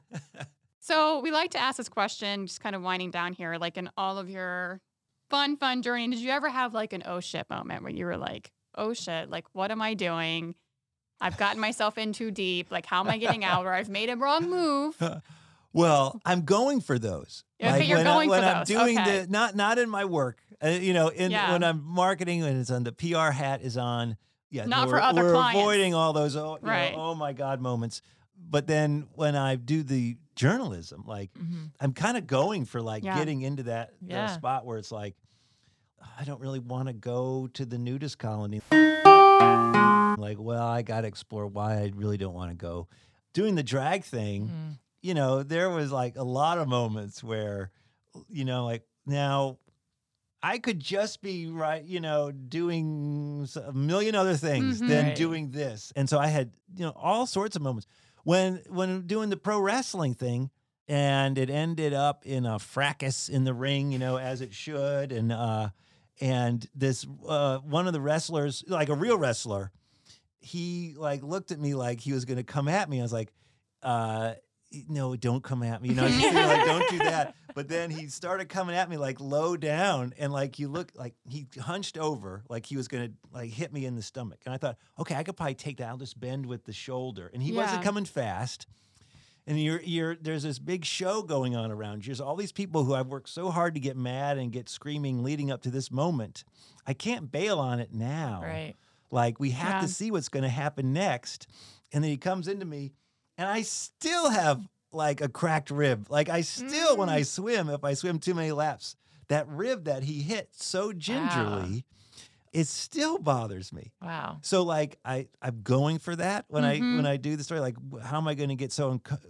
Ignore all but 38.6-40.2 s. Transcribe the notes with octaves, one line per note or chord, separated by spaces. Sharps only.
D#4
G4
A#2
G#3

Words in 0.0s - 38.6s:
So we like to ask this question, just kind of winding down here, like in all of your fun, fun journey. Did you ever have like an oh shit moment where you were like, oh shit, like what am I doing? I've gotten myself in too deep. Like, how am I getting out? Or I've made a wrong move. Well, I'm going for those. Okay, you're when, going I, for when I'm those. doing Okay. the not not in my work, uh, you know, in Yeah. when I'm marketing and it's on the PR hat is on. Yeah, Not for other we're clients. avoiding all those oh, you know, oh my god moments. But then when I do the journalism, like I'm kind of going for like Yeah. getting into that, Yeah. spot where it's like I don't really want to go to the nudist colony.